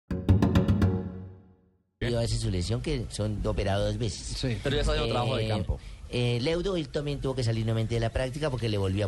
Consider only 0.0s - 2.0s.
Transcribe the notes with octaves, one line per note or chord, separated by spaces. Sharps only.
F#2
F#2
F#2
F#2
G2
F#2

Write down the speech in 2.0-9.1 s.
dolido a veces su lesión, que son operado dos veces. Pero ya está haciendo trabajo de campo. Eh, Leudo él también tuvo que salir nuevamente de la práctica porque le volvió a